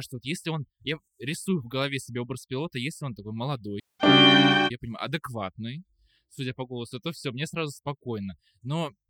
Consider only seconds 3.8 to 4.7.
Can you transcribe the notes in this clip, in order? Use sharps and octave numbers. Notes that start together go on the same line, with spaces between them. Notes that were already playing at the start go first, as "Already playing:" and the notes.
C#3 G3 D4 F#4 G5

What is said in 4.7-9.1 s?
я понимаю, адекватный, судя по голосу, то все, мне сразу спокойно. Но